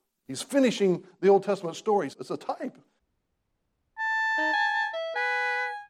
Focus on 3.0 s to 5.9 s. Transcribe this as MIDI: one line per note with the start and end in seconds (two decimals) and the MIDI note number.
3.99 4.90 81
4.38 4.50 63
4.53 4.88 80
4.93 5.14 76
5.15 5.67 71
5.15 5.81 80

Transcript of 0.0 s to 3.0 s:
He's finishing the Old Testament stories. It's a type.